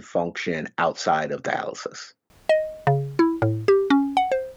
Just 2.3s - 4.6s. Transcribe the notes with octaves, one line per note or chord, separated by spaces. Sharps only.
D#5
C#3
E4
A2
G4
C#4
F#5
C5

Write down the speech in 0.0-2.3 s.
function outside of dialysis.